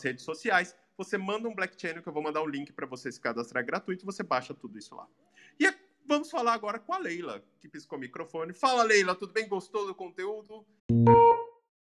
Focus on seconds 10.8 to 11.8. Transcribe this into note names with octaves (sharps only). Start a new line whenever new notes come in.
A#2
A#4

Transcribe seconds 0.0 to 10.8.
redes sociais, você manda um Black Channel que eu vou mandar um link para você se cadastrar gratuito você baixa tudo isso lá. E vamos falar agora com a Leila, que piscou o microfone. Fala, Leila, tudo bem? Gostou do conteúdo?